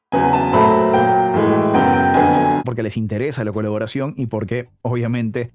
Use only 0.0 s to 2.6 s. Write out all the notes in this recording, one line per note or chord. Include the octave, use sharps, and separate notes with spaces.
E2 C#3 F#3 B3 G#5
A5
A#2 F#3 A3 C4 B5
A#2 F#3 A#3 G5
A2 E3 G#3
F#2 C#3 F#3 B3 G5
G5
F2 D3 F#3 B3 G#5
G#5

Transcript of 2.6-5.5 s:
porque les interesa la colaboración y porque obviamente